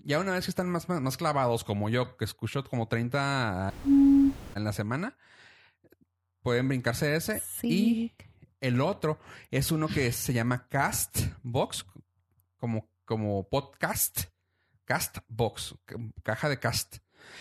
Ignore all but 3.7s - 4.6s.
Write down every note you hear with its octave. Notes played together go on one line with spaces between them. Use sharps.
C#4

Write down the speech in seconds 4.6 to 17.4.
en la semana, pueden brincarse ese. Sí. Y el otro es uno que se llama Castbox, como, como podcast. Castbox, ca- caja de cast.